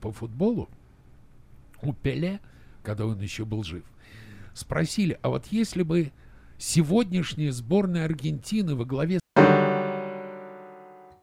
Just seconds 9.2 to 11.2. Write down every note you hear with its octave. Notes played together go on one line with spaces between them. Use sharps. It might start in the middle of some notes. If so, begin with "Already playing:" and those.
D3 D#3 F#3 G3